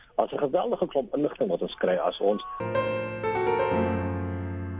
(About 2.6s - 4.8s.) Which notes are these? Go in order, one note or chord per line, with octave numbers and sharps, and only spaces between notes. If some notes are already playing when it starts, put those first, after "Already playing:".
Already playing: A2 F3 A#4 C5
C5
A4
F#4
A#4
C5
F#2 F3 A3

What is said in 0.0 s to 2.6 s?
As 'n geweldige klomp inligting wat ons kry as ons